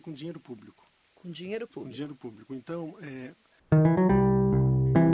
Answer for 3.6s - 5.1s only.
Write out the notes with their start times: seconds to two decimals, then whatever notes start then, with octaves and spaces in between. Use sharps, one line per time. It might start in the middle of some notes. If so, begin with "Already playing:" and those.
3.72 D#3
3.85 E3
3.97 F#3
4.09 C2 G3
4.53 C2
4.95 C3 E3